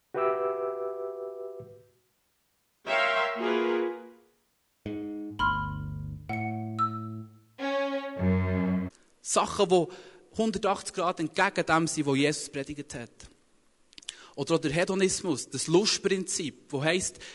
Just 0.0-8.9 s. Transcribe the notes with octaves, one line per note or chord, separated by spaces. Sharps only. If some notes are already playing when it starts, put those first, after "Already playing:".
F#4 G4 B4 E5 D6 E6
A#4 C#5 E5 F5 G5 C6
A#3 F4 F#4 G#4 A#4 B4
G#2
G1 D2 B5 C6 F6
A2 F#5 C#7
E6
C#4
F#2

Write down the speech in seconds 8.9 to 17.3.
Sachen, die 180 Grad entgegen dem sind, was Jesus predigt hat. Oder auch der Hedonismus, das Lustprinzip, wo heisst,